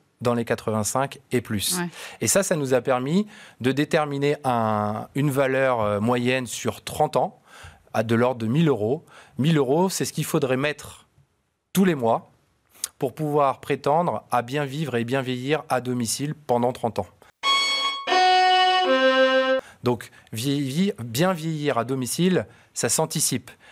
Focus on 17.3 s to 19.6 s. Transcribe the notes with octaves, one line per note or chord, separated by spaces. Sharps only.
C#6
F#4
C4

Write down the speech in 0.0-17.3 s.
dans les 85 et plus. Et ça, ça nous a permis de déterminer une valeur euh, moyenne sur 30 ans à de l'ordre de 1000 euros. 1000 euros, c'est ce qu'il faudrait mettre tous les mois pour pouvoir prétendre à bien vivre et bien vieillir à domicile pendant 30 ans.